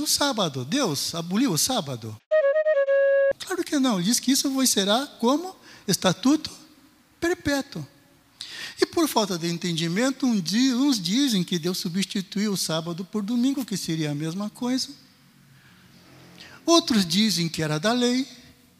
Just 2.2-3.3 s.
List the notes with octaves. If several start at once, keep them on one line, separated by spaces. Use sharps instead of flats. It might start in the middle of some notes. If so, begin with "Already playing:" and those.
D#5
C#5
D#5
D#5
C#5
C#5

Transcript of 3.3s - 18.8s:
Claro que não. Ele diz que isso será como estatuto perpétuo. E por falta de entendimento, uns dizem que Deus substituiu o sábado por domingo, que seria a mesma coisa. Outros dizem que era da lei,